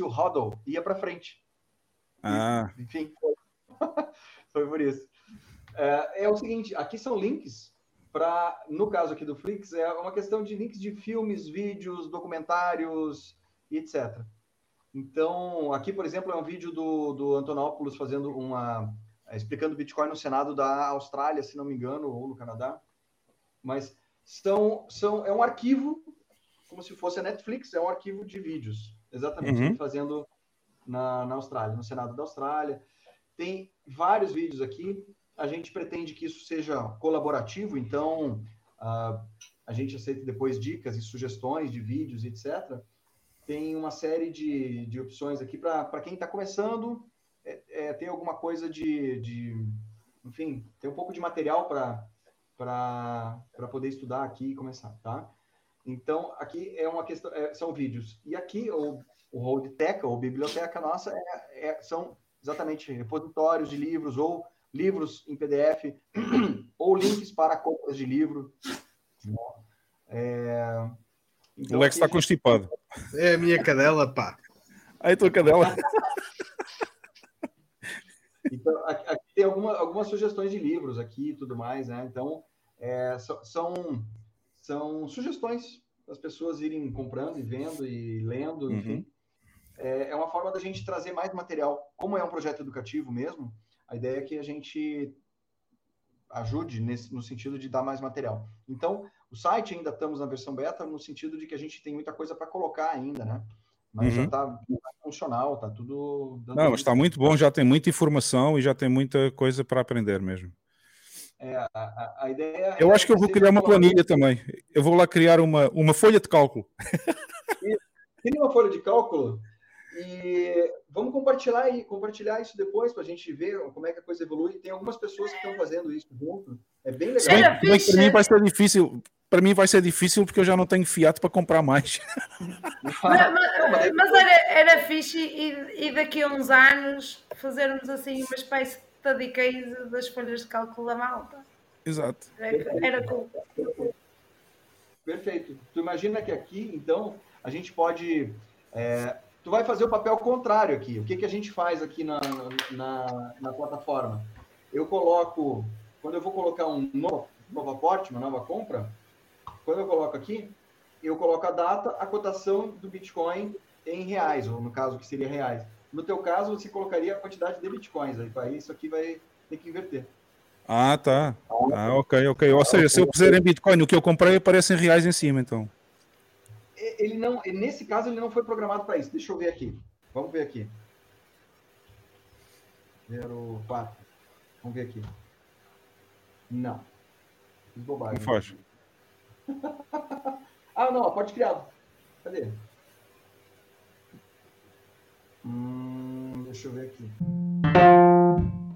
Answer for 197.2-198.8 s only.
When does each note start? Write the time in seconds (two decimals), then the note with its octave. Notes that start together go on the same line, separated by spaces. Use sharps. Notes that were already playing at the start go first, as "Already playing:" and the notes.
Already playing: F3
197.64 D3
197.75 F3
198.38 F3